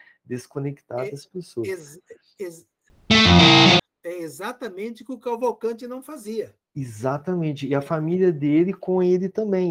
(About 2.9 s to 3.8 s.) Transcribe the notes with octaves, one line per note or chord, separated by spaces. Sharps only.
A3
F2
E4 A#4
F#3 F4